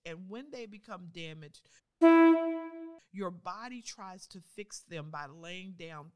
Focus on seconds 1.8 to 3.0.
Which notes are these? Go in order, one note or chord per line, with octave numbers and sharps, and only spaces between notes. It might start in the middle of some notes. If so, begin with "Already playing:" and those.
E4